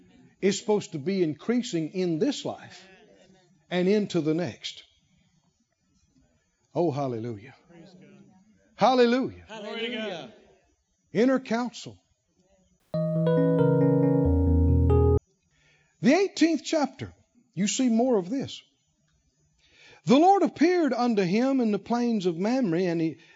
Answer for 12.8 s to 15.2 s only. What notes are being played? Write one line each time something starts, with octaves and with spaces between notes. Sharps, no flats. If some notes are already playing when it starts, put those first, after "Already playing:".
E3 D#5
E3
B4
C#4
C#3 A#4
C#4
C#4
E2
E2
B2
B2 G#4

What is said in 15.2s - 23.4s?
The 18th chapter, you see more of this. The Lord appeared unto him in the plains of Mamre, and he,